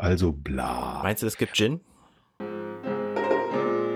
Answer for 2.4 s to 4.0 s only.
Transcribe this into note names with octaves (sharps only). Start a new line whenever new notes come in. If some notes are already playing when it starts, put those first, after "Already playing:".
Already playing: G#2 F3 C4
G#2 G#3 C4
A#4
C5
A#4
A#2 G#3 C4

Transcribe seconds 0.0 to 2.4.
also bla. Meinst du, es gibt Gin?